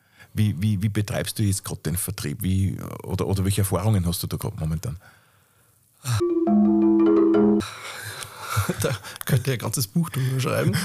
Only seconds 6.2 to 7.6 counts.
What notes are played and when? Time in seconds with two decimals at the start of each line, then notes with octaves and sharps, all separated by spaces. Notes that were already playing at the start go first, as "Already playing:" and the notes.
Already playing: F4
6.30 E4
6.47 G#3
6.65 E4
6.82 E4
7.00 E4
7.06 G#4
7.16 E4 G4
7.34 G#3 G#4